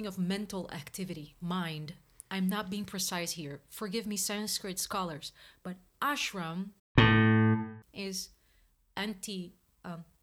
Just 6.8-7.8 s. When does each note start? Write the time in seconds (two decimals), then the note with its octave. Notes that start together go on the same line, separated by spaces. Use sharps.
6.98 A2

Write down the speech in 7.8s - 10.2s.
is anti, um,